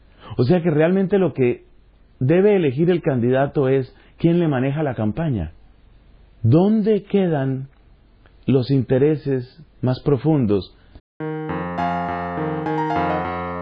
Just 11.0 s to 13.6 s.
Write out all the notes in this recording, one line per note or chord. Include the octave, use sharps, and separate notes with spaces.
D#3
F2
F2 F5 G#5
F2
D#3
D#3 G#5
A#5
F5 G#5
F2
D#5 F#5
F2